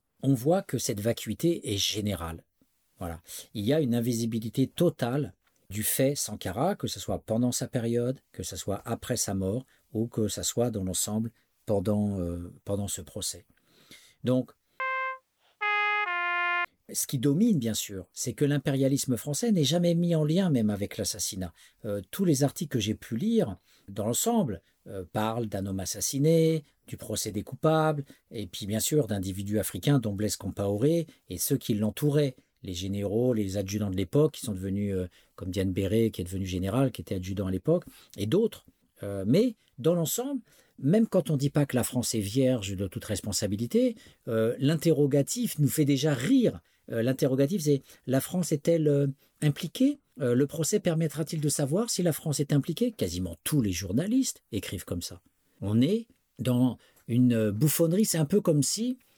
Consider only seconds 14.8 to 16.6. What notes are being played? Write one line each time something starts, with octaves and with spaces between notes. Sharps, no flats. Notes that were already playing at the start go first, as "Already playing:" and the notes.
Already playing: C5
G#4
F4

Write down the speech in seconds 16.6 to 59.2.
ce qui domine, bien sûr, c'est que l'impérialisme français n'est jamais mis en lien même avec l'assassinat. Euh, tous les articles que j'ai pu lire, dans l'ensemble, euh, parlent d'un homme assassiné, du procès des coupables, et puis bien sûr d'individus africains dont Blaise Compaoré et ceux qui l'entouraient les généraux, les adjudants de l'époque, qui sont devenus, euh, comme Diane Béret, qui est devenu général, qui était adjudant à l'époque, et d'autres. Euh, mais dans l'ensemble, même quand on ne dit pas que la France est vierge de toute responsabilité, euh, l'interrogatif nous fait déjà rire. l'interrogatif, c'est la France est-elle impliquée? Le procès permettra-t-il de savoir si la France est impliquée? Quasiment tous les journalistes écrivent comme ça. On est dans une bouffonnerie, c'est un peu comme si